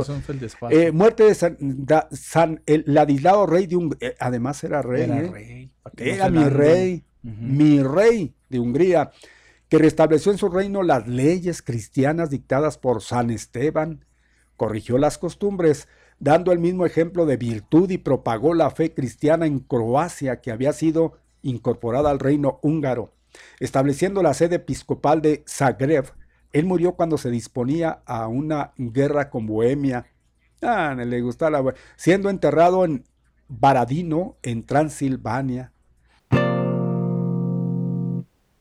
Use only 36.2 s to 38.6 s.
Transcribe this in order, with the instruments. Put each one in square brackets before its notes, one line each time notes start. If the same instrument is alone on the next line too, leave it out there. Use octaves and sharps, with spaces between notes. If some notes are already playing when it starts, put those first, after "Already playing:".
[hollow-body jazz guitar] C3 F3 A#3 C5 D5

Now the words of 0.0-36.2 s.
son feldespato. Eh, muerte de San, da- San- el Ladislao, rey de Hungría. además era rey. Era ¿eh? rey. que Era mi rey, mi rey de Hungría, que restableció en su reino las leyes cristianas dictadas por San Esteban, corrigió las costumbres, dando el mismo ejemplo de virtud y propagó la fe cristiana en Croacia, que había sido incorporada al reino húngaro, estableciendo la sede episcopal de Zagreb. Él murió cuando se disponía a una guerra con Bohemia. Ah, le gustaba la... Siendo enterrado en Baradino, en Transilvania